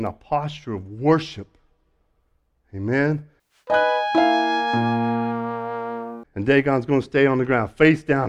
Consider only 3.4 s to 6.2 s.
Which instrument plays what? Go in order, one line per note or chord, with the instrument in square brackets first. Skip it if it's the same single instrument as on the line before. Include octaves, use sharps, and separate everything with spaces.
[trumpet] B4 [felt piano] D#5 F#6 [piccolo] G#5
[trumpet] A#3 [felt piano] E4 F5
[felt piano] A#2